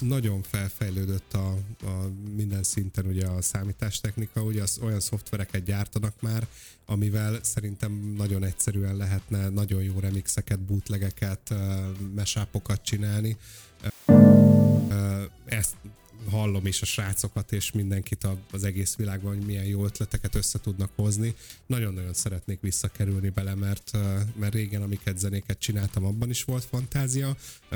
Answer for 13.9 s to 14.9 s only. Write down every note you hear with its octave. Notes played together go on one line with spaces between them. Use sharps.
G#2 D3 G#3 A#3 D4